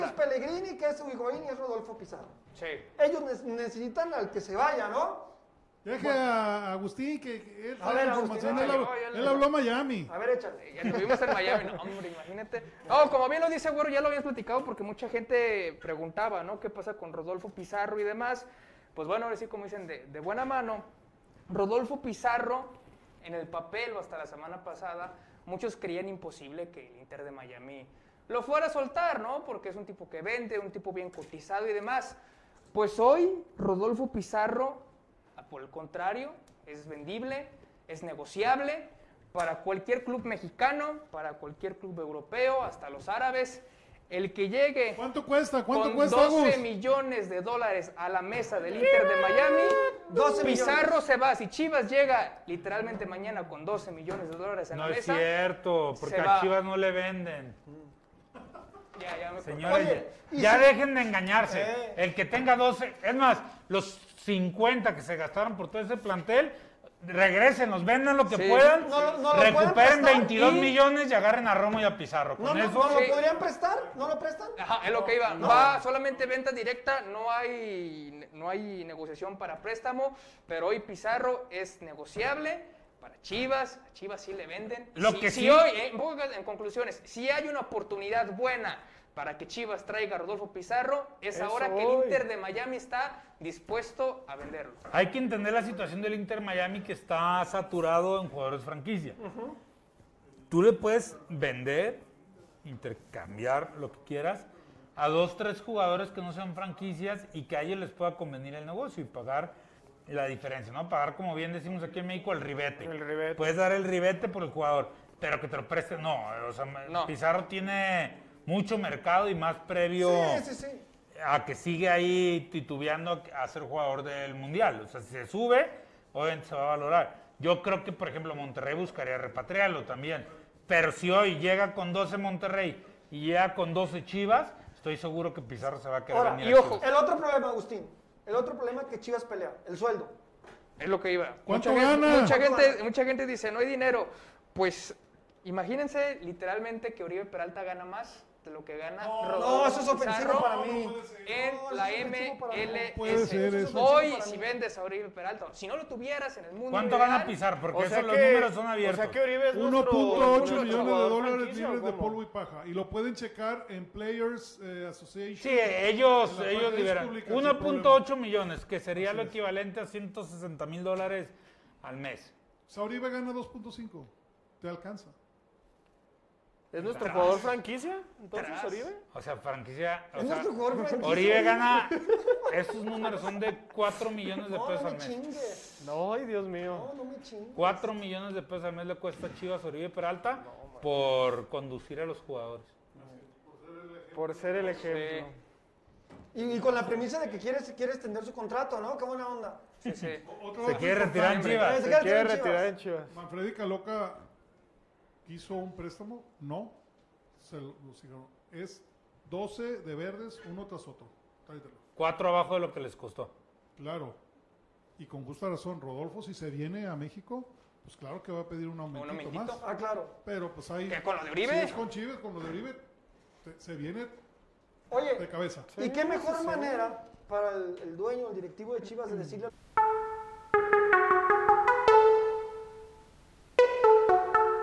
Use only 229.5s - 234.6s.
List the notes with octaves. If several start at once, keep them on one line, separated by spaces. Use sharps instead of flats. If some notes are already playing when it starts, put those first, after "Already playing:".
A4
G#4
G#4
F#4
F#4
G#4
G#4
B4
A4
B4
A4
F#4
A4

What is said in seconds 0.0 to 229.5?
que es Pellegrini, que es Higuaín y es Rodolfo Pizarro. Sí. Ellos ne- necesitan al que se vaya, ¿no? Deje a Agustín que él A ver, Agustín, información. Él, llegó, él habló a Miami. A ver, échale. Ya estuvimos en Miami, no, hombre, imagínate. No, como bien lo dice Güero, ya lo habías platicado porque mucha gente preguntaba, ¿no? ¿Qué pasa con Rodolfo Pizarro y demás? Pues bueno, ahora sí, como dicen, de, de buena mano, Rodolfo Pizarro, en el papel o hasta la semana pasada, muchos creían imposible que el Inter de Miami lo fuera a soltar, ¿no? Porque es un tipo que vende, un tipo bien cotizado y demás. Pues hoy, Rodolfo Pizarro, por el contrario, es vendible, es negociable para cualquier club mexicano, para cualquier club europeo, hasta los árabes. El que llegue ¿Cuánto cuesta? ¿Cuánto con cuesta, 12 Agus? millones de dólares a la mesa del Inter de Miami, 12 Pizarro millones. se va. Si Chivas llega literalmente mañana con 12 millones de dólares en No la es mesa, cierto, porque a va. Chivas no le venden. ya, ya me Señores, Oye, ya si- dejen de engañarse. Eh. El que tenga 12, es más, los 50 que se gastaron por todo ese plantel, regresen, los vendan lo que Sí. puedan, No lo- no lo pueden recuperen prestar 22 y- millones y agarren a Romo y a Pizarro. ¿No, Con no, eso, ¿no Sí. lo podrían prestar? ¿No lo prestan? Ajá, es lo que iba. No. Va solamente venta directa, no hay, no hay negociación para préstamo, pero hoy Pizarro es negociable para Chivas, a Chivas sí le venden. Lo Si- que si sí- hoy, eh, en, en conclusiones, si hay una oportunidad buena para que Chivas traiga a Rodolfo Pizarro, es Eso ahora que el. Inter de Miami está dispuesto a venderlo. Hay que entender la situación del Inter Miami que está saturado en jugadores franquicia. Tú le puedes vender, intercambiar lo que quieras a dos, tres jugadores que no sean franquicias y que a ellos les pueda convenir el negocio y pagar la diferencia, ¿no? Pagar, como bien decimos aquí en México, el ribete. El ribete. Puedes dar el ribete por el jugador, pero que te lo preste, no. O sea, No. Pizarro tiene mucho mercado y más previo Sí, sí, sí. a que sigue ahí titubeando a ser jugador del mundial. O sea, si se sube, obviamente se va a valorar. Yo creo que, por ejemplo, Monterrey buscaría repatriarlo también. Pero si hoy llega con 12 Monterrey y llega con 12 Chivas, estoy seguro que Pizarro se va a quedar Ahora, venir y ojo. El otro problema, Agustín, el otro problema que Chivas pelea, el sueldo. Es lo que iba. ¿Cuánto mucha gente? Mucha ¿Cuánto gente, gana? mucha gente dice, no hay dinero. Pues imagínense literalmente que Oribe Peralta gana más de lo que gana Rodolfo No, eso es ofensivo Pizarro para mí. En No, la es. MLS. Eso. Hoy, si vendes a Oribe Peralta, si no lo tuvieras en el mundo ¿Cuánto ideal, gana Pizarro? Porque O eso sea los que- números son abiertos. O sea que Oribe es nuestro- 1.8 nuestro millones de dólares ¿o libres de polvo y paja. Y lo pueden checar en Players eh, Association. Sí, ellos, ellos liberan pública, sin 1.8 millones, que sería Así lo es. equivalente a 160 mil dólares al mes. Sauribe gana 2.5. Te alcanza. ¿Es nuestro jugador franquicia? Entonces, Tras. Oribe. O sea, franquicia. o Es sea, nuestro jugador franquicia. Oribe gana. Estos números son de 4 millones de No, pesos no al me mes. chingues. No, ay, Dios mío. No, no me chingues. 4 millones de pesos al mes le cuesta a Chivas Oribe Peralta por conducir a los jugadores. Por ser el ejemplo. Y, y con la premisa de que quieres, quiere extender su contrato, ¿no? Qué buena onda. Sí, sí. Se quiere retirar en. Chivas. Se quiere quiere retirar en. Chivas. Manfredi Caloca quiso un préstamo. No. Se lo, lo siguieron. Es 12 de verdes, uno tras otro. Tráetelo. 4 abajo de lo que les costó. Claro. Y con justa razón, Rodolfo, si se viene a México, pues claro que va a pedir un aumentito, aumentito? más. Ah, claro. Pero pues ahí. ¿Qué, con lo de Uribe? Si es con Chivas, con lo de Uribe, te- se viene de Oye, cabeza. ¿y qué mejor manera para el, el dueño, el directivo de Chivas, de decirle a